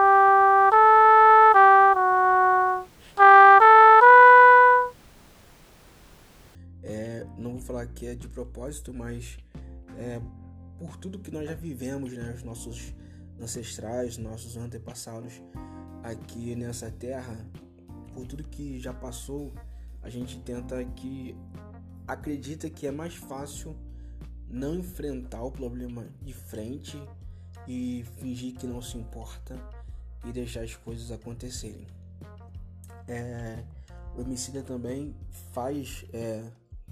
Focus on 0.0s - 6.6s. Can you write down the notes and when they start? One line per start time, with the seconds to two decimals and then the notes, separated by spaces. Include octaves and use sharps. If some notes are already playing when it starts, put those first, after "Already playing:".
Already playing: G4
0.72 A4
1.54 G4
1.95 F#4
3.19 G4
3.60 A4
4.01 B4